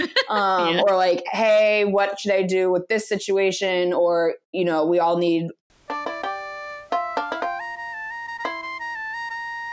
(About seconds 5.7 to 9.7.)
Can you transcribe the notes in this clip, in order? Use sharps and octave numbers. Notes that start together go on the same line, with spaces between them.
D4 D5
E4 D5
G4 D5
F4 E5
D4 F5
E4
F4 G5
A#5
A#5
A5
A#5
A#5
A#5
E4 C6
C6
A#5
A5
A#5
A#5